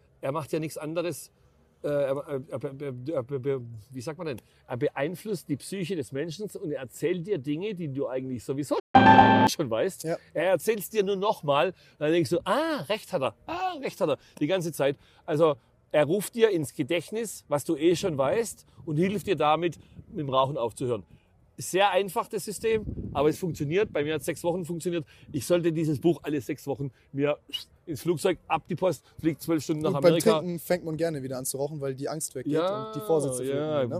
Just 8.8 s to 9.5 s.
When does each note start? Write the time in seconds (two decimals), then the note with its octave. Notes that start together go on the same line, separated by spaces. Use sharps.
8.95 A2 G3 C4 G5
9.06 A5
9.18 G5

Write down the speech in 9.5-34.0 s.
schon weißt. Ja. Er erzählt es dir nur nochmal. Dann denkst du, ah, recht hat er. Ah, recht hat er. Die ganze Zeit. Also er ruft dir ins Gedächtnis, was du eh schon weißt und hilft dir damit, mit dem Rauchen aufzuhören. Sehr einfach das System, aber es funktioniert. Bei mir hat es sechs Wochen funktioniert. Ich sollte dieses Buch alle sechs Wochen mir ins Flugzeug ab die Post, fliegt zwölf Stunden nach Und beim Amerika. Trinken fängt man gerne wieder an zu rauchen, weil die Angst weggeht Ja, und die Vorsätze ja, fehlen, ne?